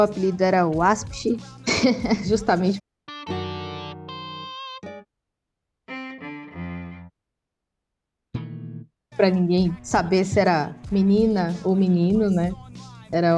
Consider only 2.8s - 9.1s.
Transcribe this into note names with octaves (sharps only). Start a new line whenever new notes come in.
D4
F#2 D#3 F#4 A4 D5
C5
G#3 D5
C4
D3
F2
A#2 D#3 E3 A3